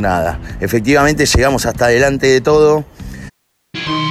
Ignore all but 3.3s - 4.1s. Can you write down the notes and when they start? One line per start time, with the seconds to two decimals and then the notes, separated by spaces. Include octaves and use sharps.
3.75 E4 A#4
3.87 B1 D#3 C6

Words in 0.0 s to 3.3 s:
nada. Efectivamente llegamos hasta adelante de todo